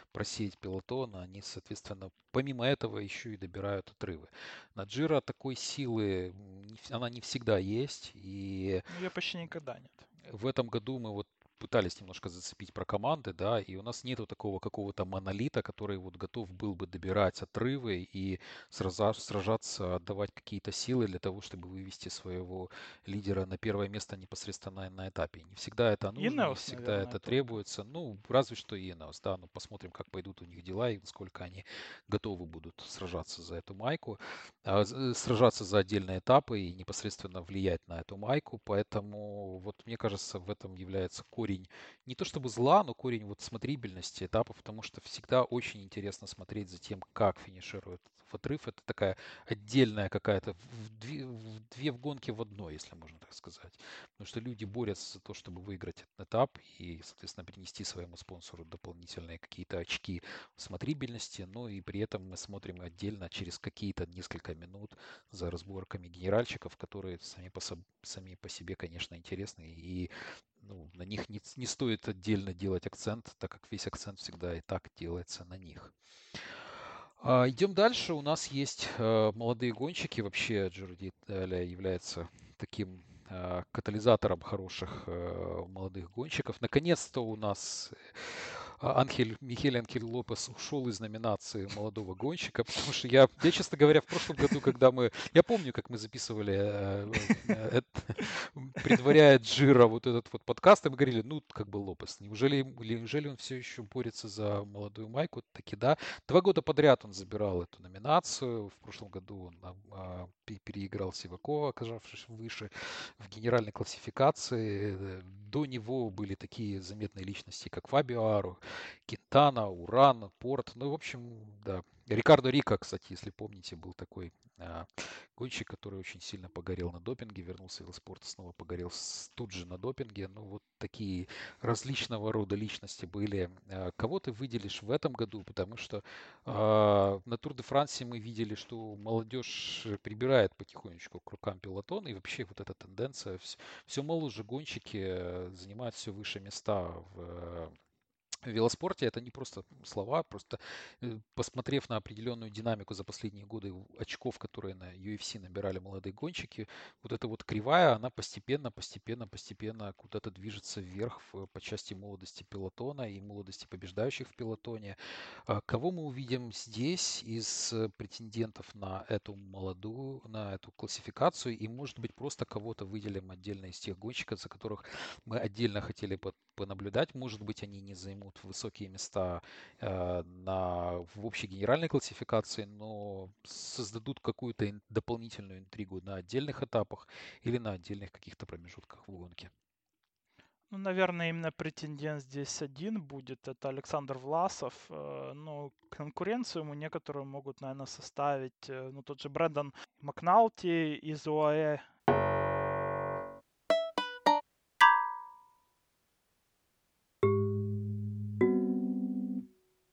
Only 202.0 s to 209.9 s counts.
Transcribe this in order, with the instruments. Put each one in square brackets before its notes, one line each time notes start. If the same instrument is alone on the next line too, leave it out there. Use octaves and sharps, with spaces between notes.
[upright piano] F#1
[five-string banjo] E5
B4
D4 A#5
[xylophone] A#5 B5 D6 G6 G#6 B6
[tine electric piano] G#2 G#3 [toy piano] G4
[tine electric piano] G3 B3 C4 [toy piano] F#4